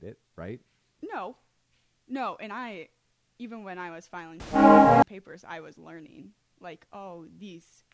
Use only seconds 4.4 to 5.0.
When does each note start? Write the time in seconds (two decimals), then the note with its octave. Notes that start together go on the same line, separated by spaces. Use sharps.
4.51 D#3 G#3 C#4
4.85 B2 A#3 C#4